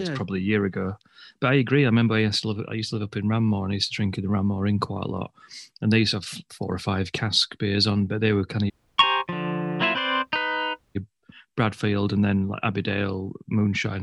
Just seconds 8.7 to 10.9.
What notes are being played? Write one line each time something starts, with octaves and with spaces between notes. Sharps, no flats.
G4 C5 G#5 A#5 C#6
D3 F3
F#3 A#3 E4 F4 E5
C4 B4 C5 D5 C6
D#4 B4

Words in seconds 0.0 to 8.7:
it's probably a year ago. But I agree. I remember I used to live. I used to live up in Ranmoor, and I used to drink the Ranmoor Inn quite a lot. And they used to have four or five cask beers on, but they were kind